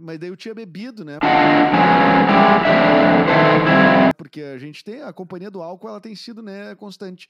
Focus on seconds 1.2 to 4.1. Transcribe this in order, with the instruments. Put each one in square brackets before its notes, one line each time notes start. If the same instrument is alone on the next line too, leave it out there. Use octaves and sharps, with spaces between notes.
[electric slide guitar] D4 F4 F#4 D#5 F#5
F3 F#3 G#3 B3 C#4
G3 G#3 E4 G4
F2 A2 C3 D4 E5
D#3 E4 A4 B4 C5
F2 G3 C4 E4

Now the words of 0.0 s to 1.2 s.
Mas daí eu tinha bebido, né?